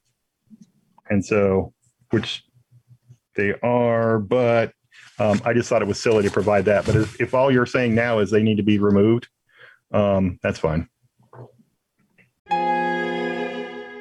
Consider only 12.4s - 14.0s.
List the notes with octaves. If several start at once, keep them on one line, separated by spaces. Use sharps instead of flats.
F3 B3 G#4 G#5